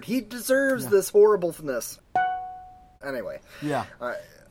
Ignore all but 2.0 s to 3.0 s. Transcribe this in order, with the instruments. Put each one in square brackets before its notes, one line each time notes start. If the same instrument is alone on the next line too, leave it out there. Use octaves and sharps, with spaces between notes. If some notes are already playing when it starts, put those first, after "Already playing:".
[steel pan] F#5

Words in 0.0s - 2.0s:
He deserves this horribleness.